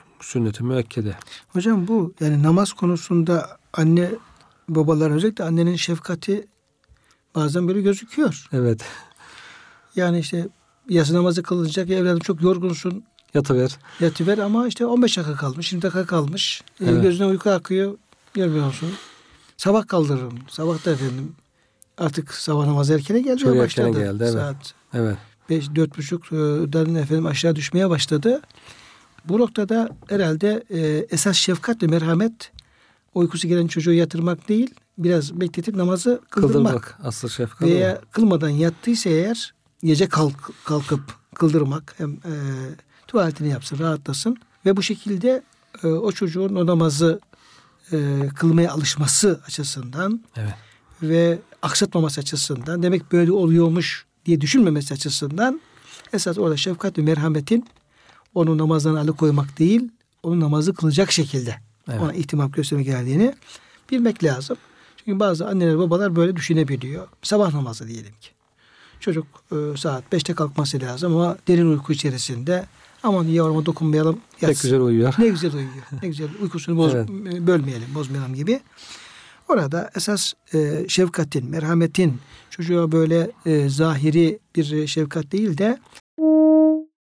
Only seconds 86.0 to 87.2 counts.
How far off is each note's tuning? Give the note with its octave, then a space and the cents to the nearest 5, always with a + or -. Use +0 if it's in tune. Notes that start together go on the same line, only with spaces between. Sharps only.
D#4 +10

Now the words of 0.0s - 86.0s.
sünneti müekkede. Hocam bu yani namaz konusunda anne babalar özellikle annenin şefkati bazen böyle gözüküyor. Evet. Yani işte yatsı namazı kılınacak ya evladım çok yorgunsun. Yatıver. Yatıver ama işte 15 dakika kalmış, 20 dakika kalmış. Ee, evet. Gözüne uyku akıyor. Görmüyor musun? Sabah kaldırırım. Sabah da efendim artık sabah namazı erkene gelmeye Çok başladı. Erkene geldi, evet. Saat evet. 5 dört buçuktan efendim aşağı düşmeye başladı. Bu noktada herhalde e, esas şefkat ve merhamet uykusu gelen çocuğu yatırmak değil, biraz bekletip namazı kıldırmak. Kıldırmak asıl şefkat. Veya kılmadan yattıysa eğer gece kalk, kalkıp kıldırmak hem e, tuvaletini yapsın, rahatlasın ve bu şekilde e, o çocuğun o namazı e, kılmaya alışması açısından evet. ve aksatmaması açısından demek böyle oluyormuş diye düşünmemesi açısından esas orada şefkat ve merhametin onu namazdan alıkoymak değil, onu namazı kılacak şekilde evet. ona ihtimam göstermek geldiğini bilmek lazım. Çünkü bazı anneler babalar böyle düşünebiliyor. Sabah namazı diyelim ki. Çocuk e, saat 5'te kalkması lazım ama derin uyku içerisinde aman yavruma dokunmayalım. Yatsın. Ne güzel uyuyor. Ne güzel uyuyor. ne güzel uykusunu boz, evet. bölmeyelim, bozmayalım gibi. Orada esas e, şefkatin, merhametin çocuğa böyle e, zahiri bir şefkat değil de